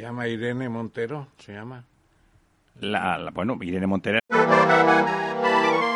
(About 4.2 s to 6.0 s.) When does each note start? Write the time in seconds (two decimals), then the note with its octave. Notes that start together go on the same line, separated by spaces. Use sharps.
4.31 E3 G3 A#3 A4 B4
4.50 C5 D5
4.69 E5 F#5
4.87 F#5 G#5
5.06 E3 G3 A#3 G#5 A#5
5.43 A5 B5
5.63 D6
5.72 C#6
5.80 A#3 C6